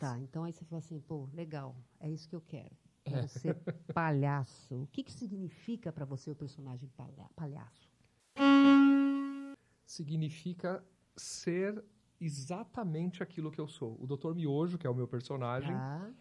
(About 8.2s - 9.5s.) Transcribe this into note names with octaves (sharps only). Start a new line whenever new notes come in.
C#4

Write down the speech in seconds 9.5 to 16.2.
Significa ser exatamente aquilo que eu sou. O Dr. Miojo, que é o meu personagem, Tá.